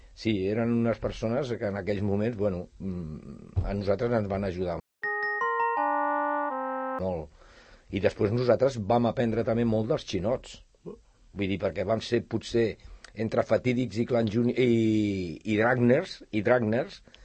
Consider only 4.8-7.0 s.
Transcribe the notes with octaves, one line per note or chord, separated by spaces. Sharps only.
G#4 A#6
A#6
A#4 C6
A#5
D4 G#5
C4